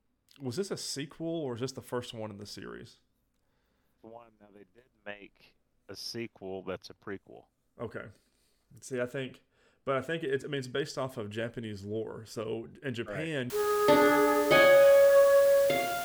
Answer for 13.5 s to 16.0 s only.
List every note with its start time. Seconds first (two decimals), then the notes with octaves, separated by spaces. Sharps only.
13.52 G#4
13.88 D4
14.51 C#5 D#5 F#5 G#5
15.70 F5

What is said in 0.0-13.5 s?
Was this a sequel or is this the first one in the series? One. Now they did make a sequel that's a prequel. Okay. See, I think but I think it's I mean it's based off of Japanese lore. So in Japan right.